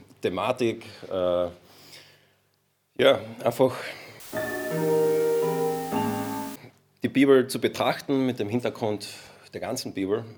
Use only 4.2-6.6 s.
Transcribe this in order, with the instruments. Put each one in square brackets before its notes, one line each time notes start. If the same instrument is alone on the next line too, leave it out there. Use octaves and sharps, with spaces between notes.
[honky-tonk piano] A#1 D#5 A6 [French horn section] F#4
[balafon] E3 [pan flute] D#4 [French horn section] G4 A#4
[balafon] E3 G#4 B5 [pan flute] C4
[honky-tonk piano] A1 A5 F7 [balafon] G#3 A#3 G#4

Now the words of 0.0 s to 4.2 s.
Thematik. Äh, ja, einfach